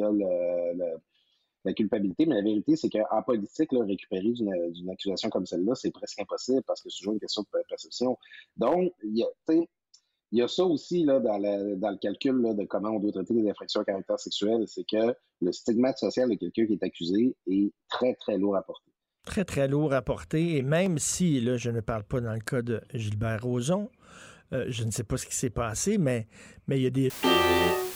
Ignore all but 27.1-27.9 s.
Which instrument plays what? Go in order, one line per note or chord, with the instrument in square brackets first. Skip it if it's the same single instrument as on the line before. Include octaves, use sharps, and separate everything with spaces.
[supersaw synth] F2 [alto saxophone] F#4 [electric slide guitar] G4 [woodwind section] D5 D#5 A5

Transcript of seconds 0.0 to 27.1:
y a le, le- la culpabilité, mais la vérité, c'est qu'en politique, là, récupérer d'une d'une accusation comme celle-là, c'est presque impossible parce que c'est toujours une question de perception. Donc, il y a, tu sais, il y a ça aussi là, dans, le, calcul de comment on doit traiter les infractions à caractère sexuel, c'est que le stigmate social de quelqu'un qui est accusé est très, très lourd à porter. très, très lourd à porter. Et même si, là, je ne parle pas dans le cas de Gilbert Rozon, euh, je ne sais pas ce qui s'est passé, mais mais il y a des